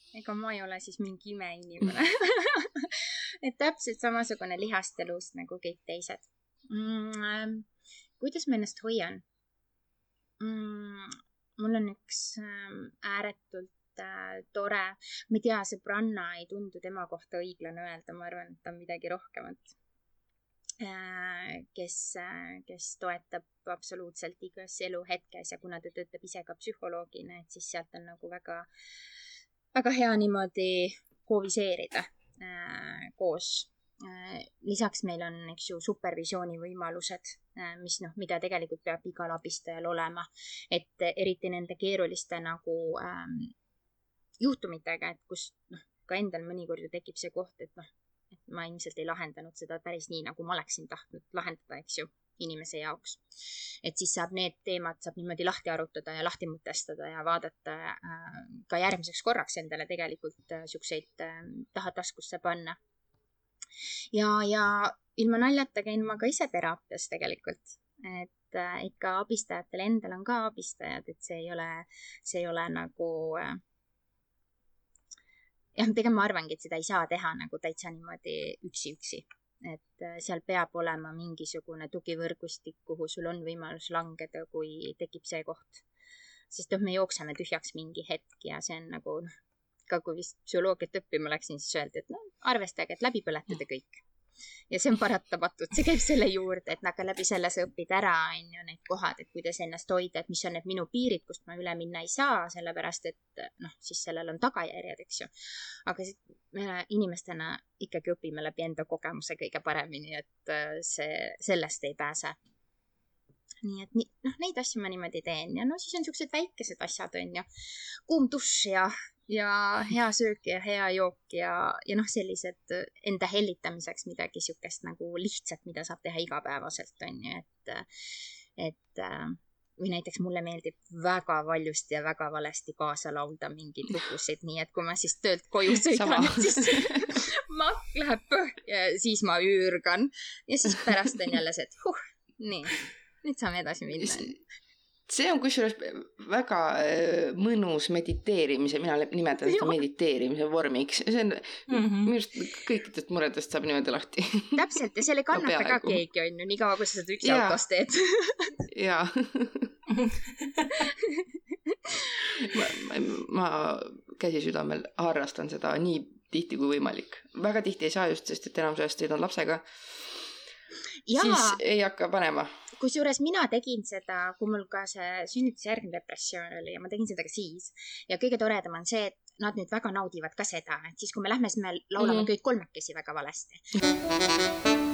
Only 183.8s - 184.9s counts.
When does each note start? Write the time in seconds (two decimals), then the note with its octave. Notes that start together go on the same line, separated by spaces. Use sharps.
183.82 F#3 D4
184.03 E4
184.09 E3
184.19 F#3 E4
184.28 E3
184.38 F#3
184.45 E4
184.65 A3 D4